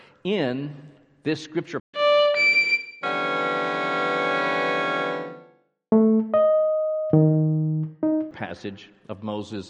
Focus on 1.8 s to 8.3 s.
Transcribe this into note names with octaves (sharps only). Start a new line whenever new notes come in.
D5
D7
D3 E3 F3 G3 B3 C#4
A3
D#5
D#3
D#4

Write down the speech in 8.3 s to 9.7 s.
passage of Moses